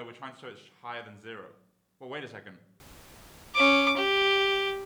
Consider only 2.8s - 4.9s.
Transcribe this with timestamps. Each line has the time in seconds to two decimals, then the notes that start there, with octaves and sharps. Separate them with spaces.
3.55 C#4 D6
3.96 G4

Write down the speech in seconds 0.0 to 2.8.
we're trying to show it's higher than zero. Well, wait a second.